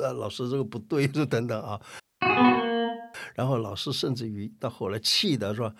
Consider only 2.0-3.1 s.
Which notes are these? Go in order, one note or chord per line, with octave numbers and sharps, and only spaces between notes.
F#4
G#4
B3
F#4
A#3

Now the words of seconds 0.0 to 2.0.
老师这个不对，就等等啊。